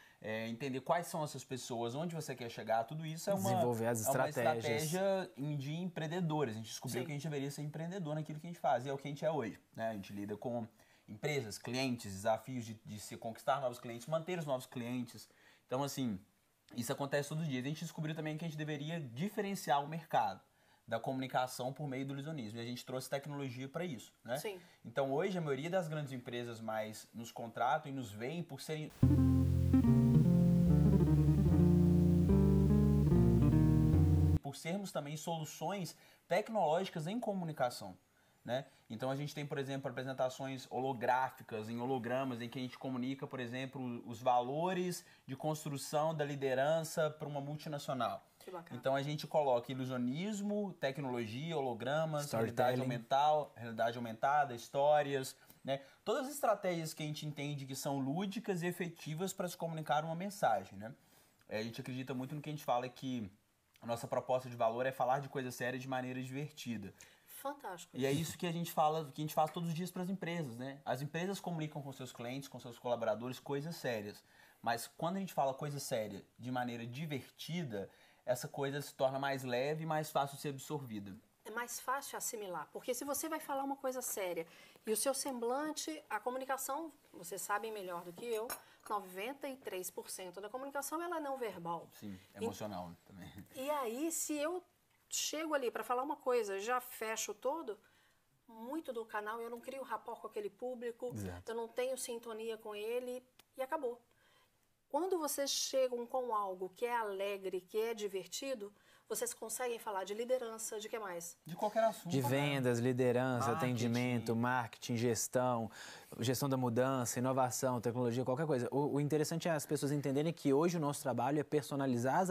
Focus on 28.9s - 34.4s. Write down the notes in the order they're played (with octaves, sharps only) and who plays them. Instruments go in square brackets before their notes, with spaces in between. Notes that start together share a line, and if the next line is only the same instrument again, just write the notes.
[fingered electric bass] F2 C3 C4
D4
C4
C4
D2 C3 A#3
D#3
F3
D2 D3
G#3
G3
F3
D#3
D#3
D#3
G3
F3
F2 D3 D#3
F3
D2 D3 G3
G#3
D#3
C2 A#2 F3
D3
D#3
F2 D3